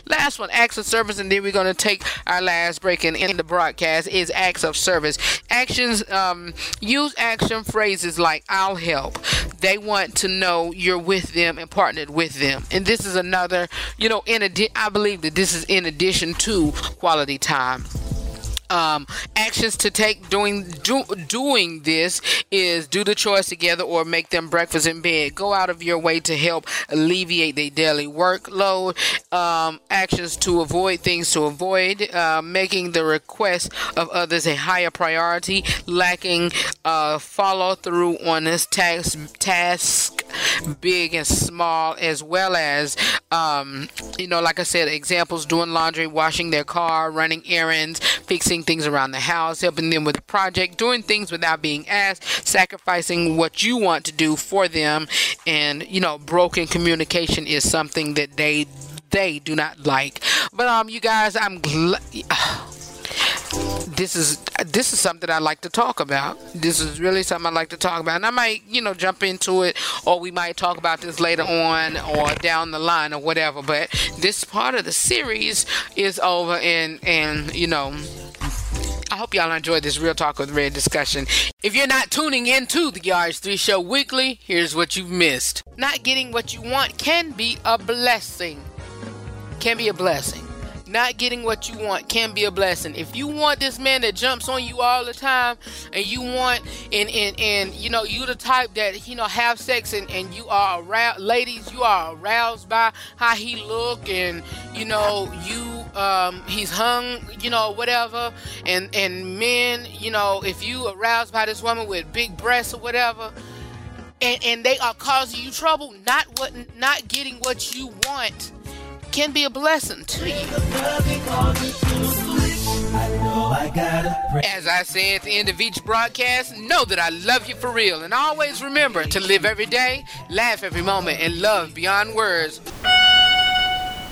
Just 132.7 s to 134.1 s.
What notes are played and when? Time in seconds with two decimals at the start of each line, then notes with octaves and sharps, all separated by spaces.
132.86 F#5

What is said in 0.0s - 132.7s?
last one, acts of service, and then we're gonna take our last break and end the broadcast is acts of service. Actions, um, use action phrases like "I'll help." They want to know you're with them and partnered with them, and this is another, you know, in addition, I believe that this is in addition to quality time um, actions to take doing do, doing this is do the chores together or make them breakfast in bed. Go out of your way to help alleviate their daily workload. Um, actions to avoid things to avoid. Uh, making the request of others a higher priority. Lacking uh, follow through on this task task, big and small, as well as um, you know, like I said, examples: doing laundry, washing their car, running errands, fixing things around the house, helping them with the project, doing things without being asked, sacrificing what you want to do for them, and you know, broken communication is something that they they do not like. But um, you guys, I'm glad. this is this is something I like to talk about. This is really something I like to talk about, and I might you know jump into it, or we might talk about this later on or down the line or whatever. But this part of the series is over, and and you know I hope y'all enjoyed this Real Talk with Redd discussion. If you're not tuning into the RH3 Show weekly, here's what you've missed. Not getting what you want can be a blessing. Can be a blessing not getting what you want can be a blessing. If you want this man that jumps on you all the time, and you want, and and and you know, you the type that you know have sex, and and you are aroused, ladies, you are aroused by how he look, and you know, you um, he's hung, you know, whatever, and and men, you know, if you aroused by this woman with big breasts or whatever. And, and they are causing you trouble, not what, not getting what you want can be a blessing to you. As I say at the end of each broadcast, know that I love you for real. And always remember to live every day, laugh every moment, and love beyond words.